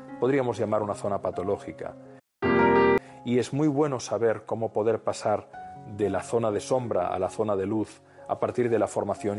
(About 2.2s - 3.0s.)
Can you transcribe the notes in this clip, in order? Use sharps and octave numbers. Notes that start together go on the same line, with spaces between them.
F2 C3 G3 A#3 G4
A#4
G4